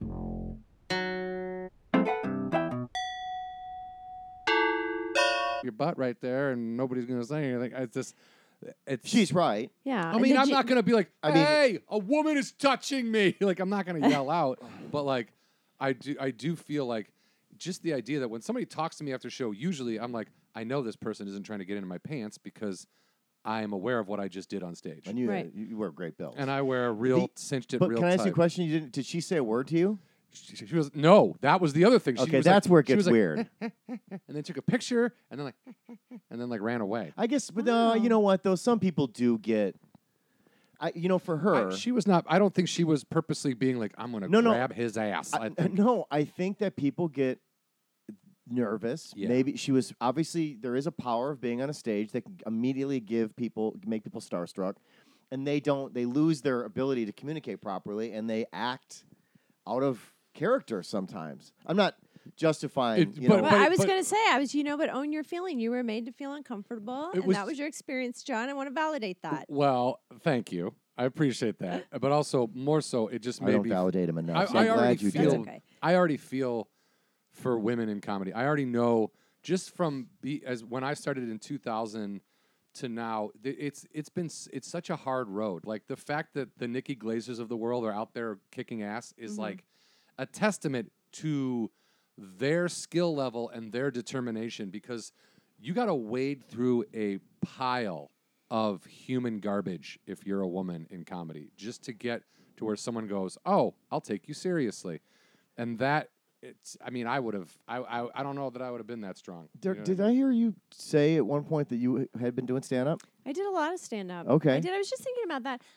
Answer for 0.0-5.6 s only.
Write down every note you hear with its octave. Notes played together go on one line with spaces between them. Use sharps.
F1
F#3
F#3 G#3 A3 B3 C4 E4
A4 B4 F5 F#5
G2 C3
E2 E4 E5 G5
B2
F#5
E4 F4 A4
C#5 D5 F5 B5 C#6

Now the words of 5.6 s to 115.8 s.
your butt right there, and nobody's gonna say anything. I just, it's She's right. Yeah. I mean, I'm you- not gonna be like, I mean- "Hey, a woman is touching me." Like, I'm not gonna yell out, but like, I do, I do feel like just the idea that when somebody talks to me after show, usually I'm like, I know this person isn't trying to get into my pants because I am aware of what I just did on stage, And you, Right. you, you wear great belts. and I wear a real The- cinched it but real can I ask you a tight. question? You didn't? Did she say a word to you? She, she was no, that was the other thing. She okay, was that's like- where it she gets was like, weird. and then took a picture, and then like, and then like ran away. I guess, but uh, you know what? Though some people do get. I, you know, for her, I- she was not. I don't think she was purposely being like, "I'm gonna No, no. grab his ass." I, I, think no, I think that people get nervous. Yeah. Maybe she was obviously there is a power of being on a stage that can immediately give people make people starstruck, and they don't. They lose their ability to communicate properly, and they act out of character sometimes. I'm not justifying. It- you but- know, Well, I was going to say, I was, you know, but own your feeling. You were made to feel uncomfortable, and was- that was your experience, John. I want to validate that. Well, thank you. I appreciate that, but also more so, it just I made don't me. validate him enough. I, so I I'm glad already you feel. okay. I already feel for women in comedy. I already know just from be as when I started in 2000 to now. th- It's it's been it's such a hard road. Like the fact that the Nikki Glazers of the world are out there kicking ass is mm-hmm. like a testament to their skill level and their determination because you got to wade through a pile of human garbage if you're a woman in comedy just to get to where someone goes, "Oh, I'll take you seriously." And that it's. I mean, I would have. I, I. I don't know that I would have been that strong. You Did, know what did mean? I hear you say at one point that you had been doing stand up? I did a lot of stand up. Okay. I did. I was just thinking about that.